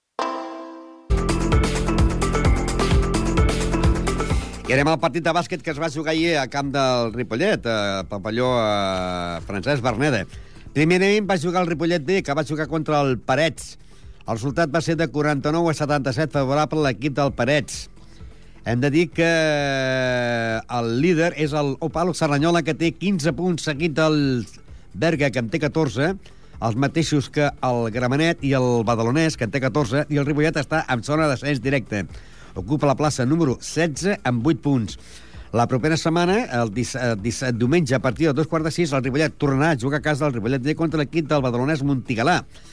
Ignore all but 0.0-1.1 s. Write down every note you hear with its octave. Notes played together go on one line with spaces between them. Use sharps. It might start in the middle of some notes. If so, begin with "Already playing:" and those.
C4 E4